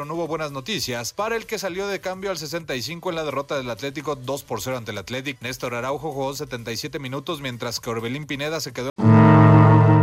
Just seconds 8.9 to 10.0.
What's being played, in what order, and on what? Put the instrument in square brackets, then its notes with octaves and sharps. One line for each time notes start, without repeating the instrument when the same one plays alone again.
[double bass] A2 D#3